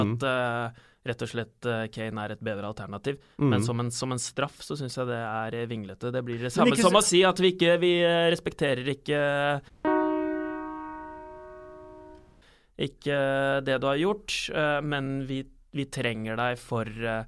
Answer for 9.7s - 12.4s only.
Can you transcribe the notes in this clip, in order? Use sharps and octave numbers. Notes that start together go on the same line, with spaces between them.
D#4 F#4